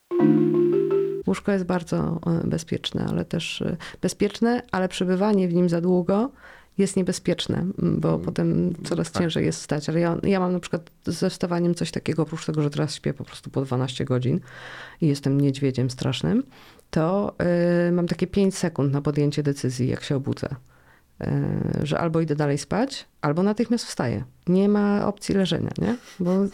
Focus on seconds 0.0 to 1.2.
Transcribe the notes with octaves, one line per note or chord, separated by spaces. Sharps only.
F4
D#3 A3 D4 D#4
F4
F4
G4
G4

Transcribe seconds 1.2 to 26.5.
Łóżko jest bardzo bezpieczne, ale też bezpieczne, ale przebywanie w nim za długo jest niebezpieczne, bo Mm, potem coraz tak. ciężej jest wstać. Ale ja, ja mam na przykład ze wstawaniem coś takiego, oprócz tego, że teraz śpię po prostu po 12 godzin i jestem niedźwiedziem strasznym, to yy, mam takie 5 sekund na podjęcie decyzji, jak się obudzę. Yy, że albo idę dalej spać, albo natychmiast wstaję. Nie ma opcji leżenia, nie? Bo